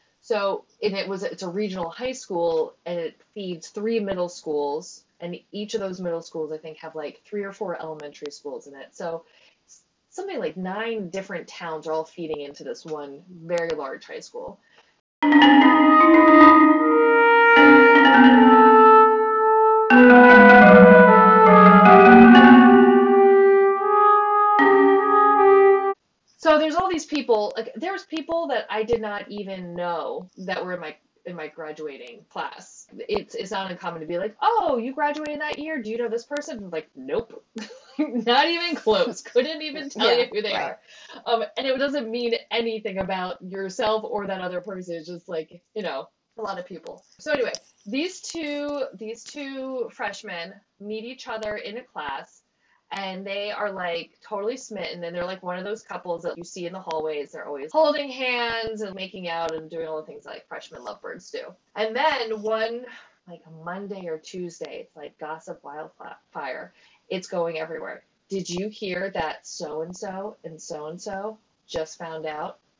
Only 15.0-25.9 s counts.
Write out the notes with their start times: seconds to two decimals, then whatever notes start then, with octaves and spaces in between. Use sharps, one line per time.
15.23 D4
15.32 C#4
15.42 C4 D4
15.61 C#4 D#4 D#5
16.01 E4
16.14 D#4
16.28 D4
16.41 C#4 D#4
16.79 A#4
17.56 C4 D4
17.95 C#4
18.05 C4
18.14 B3
18.24 C4
18.35 A4
19.13 A4
19.90 B3 B4
20.10 A3
20.30 G#3
20.49 A3
20.62 F#3
20.68 G3 B4
21.07 A4
21.46 F#3 G#4
21.66 G3
21.85 A3 G4
22.05 A#3
22.24 B3 F#4
22.35 C4
22.44 B3
22.63 G4
23.03 G4
23.81 G#4
24.59 C#4 G4
24.98 G#4
25.36 G4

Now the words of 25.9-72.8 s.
So there's all these people, like there's people that I did not even know that were in my in my graduating class. It's it's not uncommon to be like, "Oh, you graduated that year. Do you know this person?" I'm like, "Nope." not even close. Couldn't even tell yeah, you who they right. are. Um, and it doesn't mean anything about yourself or that other person. It's just like, you know, a lot of people. So anyway, these two these two freshmen meet each other in a class and they are like totally smitten. And they're like one of those couples that you see in the hallways. They're always holding hands and making out and doing all the things like freshman lovebirds do. And then one like monday or tuesday it's like gossip wildfire. It's going everywhere. Did you hear that so and so and so and so just found out